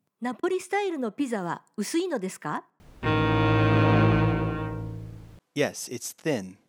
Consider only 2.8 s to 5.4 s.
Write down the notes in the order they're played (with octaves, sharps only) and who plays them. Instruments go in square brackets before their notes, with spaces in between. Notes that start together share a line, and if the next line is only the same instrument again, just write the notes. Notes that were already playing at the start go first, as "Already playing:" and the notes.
[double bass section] A1 [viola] D#3